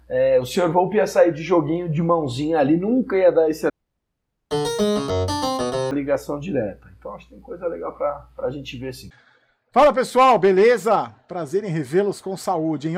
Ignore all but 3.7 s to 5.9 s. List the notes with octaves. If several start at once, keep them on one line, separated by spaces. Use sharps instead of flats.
D3
A#4
G#3
C#3
F#2
D4
C4
B2
C3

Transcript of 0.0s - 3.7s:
É, o senhor Volpe ia sair de joguinho de mãozinha ali, nunca ia dar essa